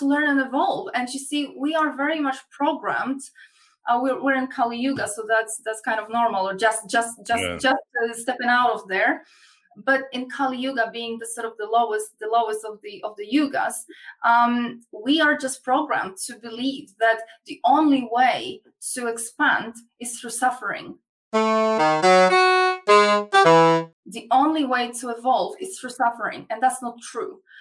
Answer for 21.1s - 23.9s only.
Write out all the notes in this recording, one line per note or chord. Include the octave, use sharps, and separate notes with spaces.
A3
D#3
F#3
F#4
G#3
G4
E3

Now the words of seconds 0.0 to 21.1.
to learn and evolve and you see we are very much programmed uh, we're, we're in Kali Yuga, so that's that's kind of normal, or just just just yeah. just uh, stepping out of there. But in Kali Yuga, being the sort of the lowest the lowest of the of the yugas, um, we are just programmed to believe that the only way to expand is through suffering.